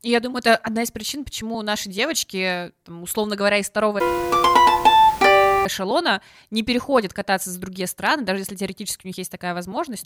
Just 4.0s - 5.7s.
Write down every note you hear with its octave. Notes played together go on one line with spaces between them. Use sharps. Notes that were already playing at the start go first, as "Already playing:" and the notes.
Already playing: F4 B4
D6
C6
B5
A5
A5
G4 D5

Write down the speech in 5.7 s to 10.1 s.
эшелона не переходят кататься за другие страны, даже если теоретически у них есть такая возможность.